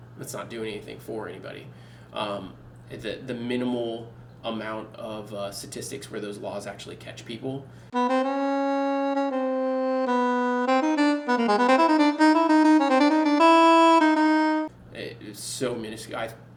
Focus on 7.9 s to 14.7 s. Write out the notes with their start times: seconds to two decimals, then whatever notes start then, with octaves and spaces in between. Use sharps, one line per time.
7.95 B3
8.09 C4
8.24 C#4
9.15 C#4
9.31 C4
10.07 B3
10.68 C4
10.82 D#4
10.97 D4
11.28 B3
11.38 A#3
11.48 G#3
11.58 B3
11.68 C4
11.78 E4
11.88 D#4
11.99 D4
12.19 D#4
12.35 E4
12.49 D#4
12.64 D#4
12.80 C#4
12.89 C4
13.00 D4
13.10 D#4
13.25 D4
13.40 E4
14.01 D#4
14.16 D#4